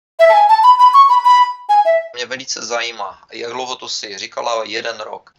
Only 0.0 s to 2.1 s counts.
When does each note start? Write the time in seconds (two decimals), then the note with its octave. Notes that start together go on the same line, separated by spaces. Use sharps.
0.19 E5
0.29 A5
0.33 G#5
0.49 A5
0.64 B5
0.79 B5
0.94 C#6
1.10 B5
1.25 B5
1.69 G#5
1.85 E5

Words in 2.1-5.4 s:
mě velice zajímá. Jak dlouho to si? Říkala jeden rok.